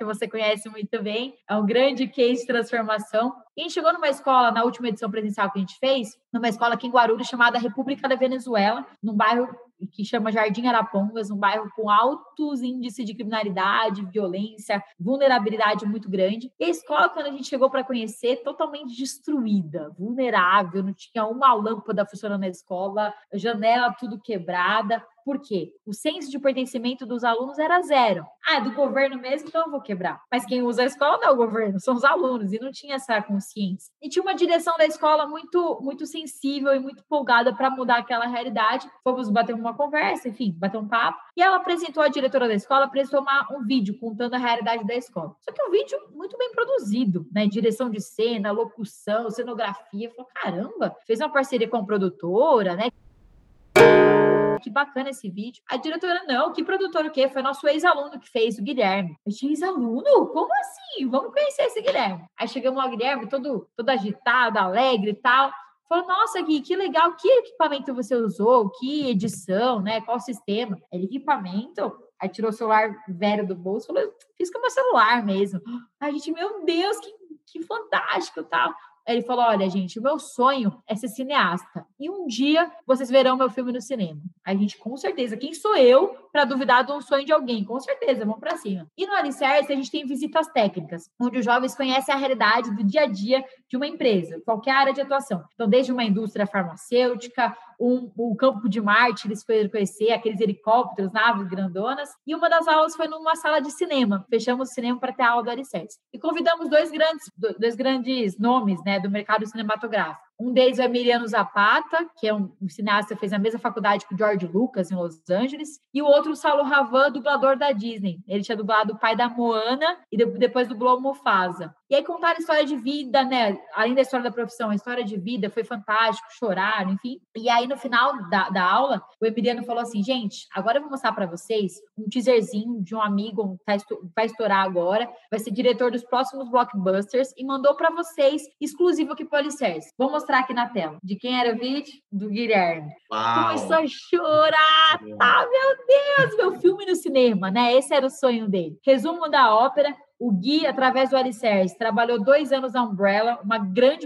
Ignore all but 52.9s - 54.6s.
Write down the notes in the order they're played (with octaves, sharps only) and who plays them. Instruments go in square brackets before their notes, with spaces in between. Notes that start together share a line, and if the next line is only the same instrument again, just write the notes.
[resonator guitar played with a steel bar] D3 G#3 [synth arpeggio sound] F#4 A#4